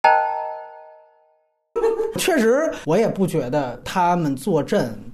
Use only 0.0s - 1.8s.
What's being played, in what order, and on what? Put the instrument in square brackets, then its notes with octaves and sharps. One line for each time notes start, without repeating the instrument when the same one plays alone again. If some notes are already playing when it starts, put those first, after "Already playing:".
[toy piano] A#4 C5 D#5 G5 A5 A#5